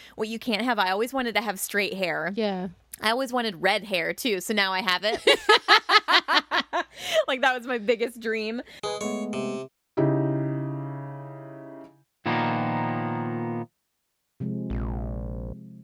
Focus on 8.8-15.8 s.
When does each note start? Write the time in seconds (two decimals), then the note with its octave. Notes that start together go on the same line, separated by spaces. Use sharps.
8.84 G#3 G#4 B4 G#5
9.01 G#3 A3 B3 C#5
9.33 C3
9.97 C#3 D#4 E4 G4
12.26 A#2 D#3 F3 A#3 B3
14.40 C3 F3 G#3
14.70 A#1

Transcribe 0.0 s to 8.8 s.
what you can't have. I always wanted to have straight hair. Yeah. I always wanted red hair too, so now I have it. like that was my biggest dream.